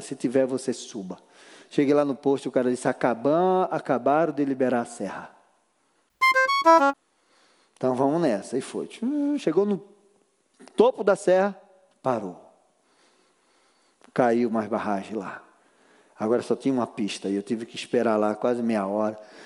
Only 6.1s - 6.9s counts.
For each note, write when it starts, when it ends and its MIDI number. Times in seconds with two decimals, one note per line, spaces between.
6.22 6.31 84
6.35 6.45 72
6.48 6.61 85
6.65 6.78 64
6.79 6.90 61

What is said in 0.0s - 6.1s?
Se tiver, você suba. Cheguei lá no posto, o cara disse: Acabam, acabaram de liberar a serra.